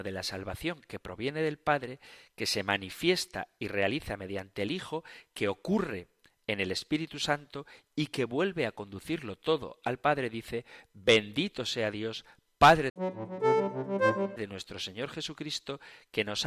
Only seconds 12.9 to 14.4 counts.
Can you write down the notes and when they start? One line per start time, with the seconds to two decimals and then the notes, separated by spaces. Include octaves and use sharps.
12.98 F#3
13.13 A2
13.27 F#3
13.42 C3 A4
13.57 G3
13.72 C3
13.86 G3
14.00 A2 C5
14.15 G3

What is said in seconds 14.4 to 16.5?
de nuestro Señor Jesucristo, que nos